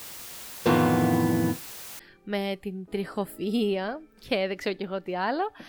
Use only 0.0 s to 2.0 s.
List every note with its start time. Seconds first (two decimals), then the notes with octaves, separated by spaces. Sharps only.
0.66 F2 A2 D#3 E3 B3 F4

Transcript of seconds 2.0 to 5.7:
με την τριχοφυΐα και δεν ξέρω κι εγώ τι άλλο.